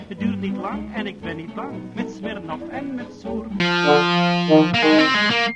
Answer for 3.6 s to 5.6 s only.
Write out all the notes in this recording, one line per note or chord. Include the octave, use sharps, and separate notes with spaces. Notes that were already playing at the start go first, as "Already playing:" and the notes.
Already playing: F3
D3
D#3
A#3
D#3 G#3
C4
G#3
A#3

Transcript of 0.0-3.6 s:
Het duurt niet lang en ik ben niet bang, met Smirnoff en met Soer.